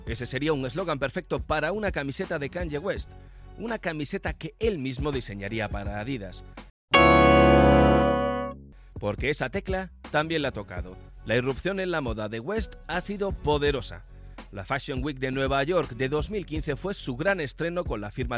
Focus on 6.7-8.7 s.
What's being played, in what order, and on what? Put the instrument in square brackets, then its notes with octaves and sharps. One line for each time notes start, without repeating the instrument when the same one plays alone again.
[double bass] C#2 [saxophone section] F3 E4 [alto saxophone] B3 [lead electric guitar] C#5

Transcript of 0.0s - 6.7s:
Ese sería un eslogan perfecto para una camiseta de Kanye West, una camiseta que él mismo diseñaría para Adidas,